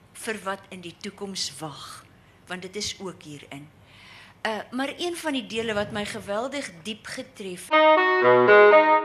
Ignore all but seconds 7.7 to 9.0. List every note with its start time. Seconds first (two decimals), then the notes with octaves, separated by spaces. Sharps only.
7.71 D#4
7.95 F#4
8.22 B2
8.46 G#3
8.71 D#4